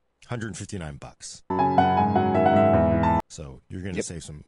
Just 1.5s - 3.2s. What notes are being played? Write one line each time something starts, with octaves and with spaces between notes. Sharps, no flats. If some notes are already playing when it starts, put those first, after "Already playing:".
Already playing: F#2 F#3 A5 B5
C#3 G#5
F#2 F#5
G#2 G#5
F#3 F#5
D#3 E5
F#5
G#2 E5
E2
E3
A5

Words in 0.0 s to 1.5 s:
159 bucks.